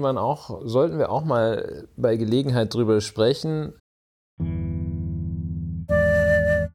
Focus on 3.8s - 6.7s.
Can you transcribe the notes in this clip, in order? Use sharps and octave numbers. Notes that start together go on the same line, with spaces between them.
G1 E2 E3
G#1 E2 G#3 D5